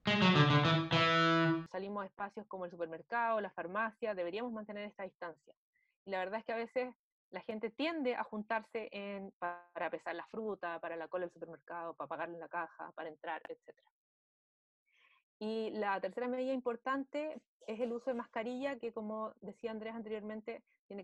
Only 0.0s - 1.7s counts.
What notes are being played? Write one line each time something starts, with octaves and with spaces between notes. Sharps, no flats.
G#3
F#3
D3
D3
E3
E3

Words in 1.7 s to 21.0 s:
salimos a espacios como el supermercado, la farmacia, deberíamos mantener esta distancia. Y la verdad es que a veces la gente tiende a juntarse en, para pesar la fruta, para la cola del supermercado, para pagarle la caja, para entrar, etc. Y la tercera medida importante es el uso de mascarilla, que como decía Andrés anteriormente, tiene